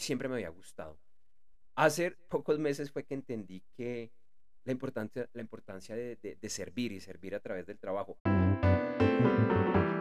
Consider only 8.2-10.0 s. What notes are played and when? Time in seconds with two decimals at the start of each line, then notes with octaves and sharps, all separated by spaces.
8.25 G2 C4 E4
8.37 F#2
8.48 G2
8.63 F#2 B3 D4
9.00 G2 A3 C4
9.19 B2
9.24 G3 B3
9.38 A2
9.50 F#3 A3
9.56 G2
9.67 F#3
9.74 F#2 E3 G3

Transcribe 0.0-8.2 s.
siempre me había gustado. Hace pocos meses fue que entendí que la importancia, la importancia de, de, servir y servir a través del trabajo.